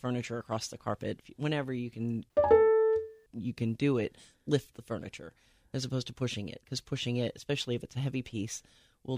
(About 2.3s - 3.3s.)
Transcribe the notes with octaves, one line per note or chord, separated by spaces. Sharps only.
D5
G#5
A4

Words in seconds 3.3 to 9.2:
you can do it, lift the furniture as opposed to pushing it because pushing it, especially if it's a heavy piece, will